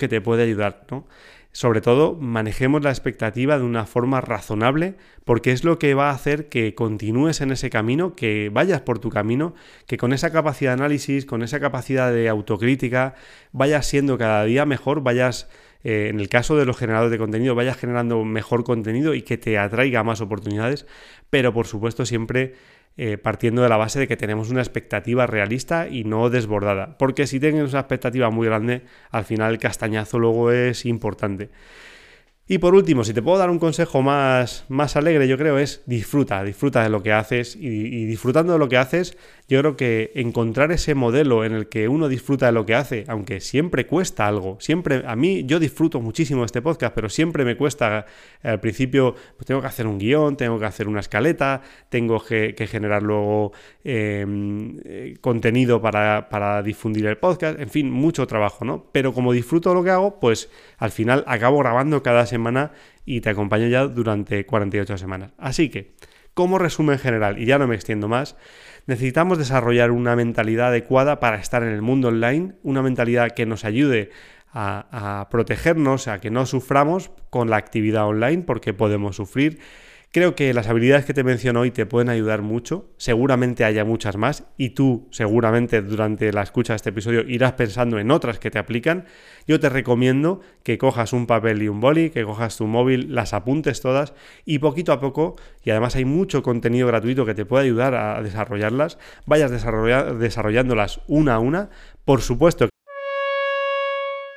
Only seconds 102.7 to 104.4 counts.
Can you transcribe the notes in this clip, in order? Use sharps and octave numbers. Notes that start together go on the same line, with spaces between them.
C#5